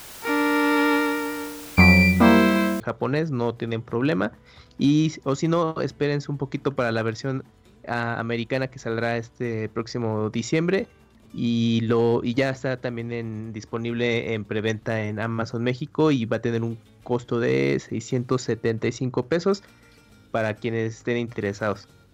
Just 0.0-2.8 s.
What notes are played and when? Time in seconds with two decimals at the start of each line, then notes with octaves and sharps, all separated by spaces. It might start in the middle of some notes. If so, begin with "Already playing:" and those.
0.24 D4 A#4
1.78 F2 F#3 B6 D7
2.20 G3 A#3 E4 C5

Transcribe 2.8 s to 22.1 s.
japonés no tienen problema. Y, o si no, espérense un poquito para la versión ah, americana que saldrá este próximo diciembre. Y, lo, y ya está también en, disponible en preventa en Amazon México y va a tener un costo de 675 pesos para quienes estén interesados.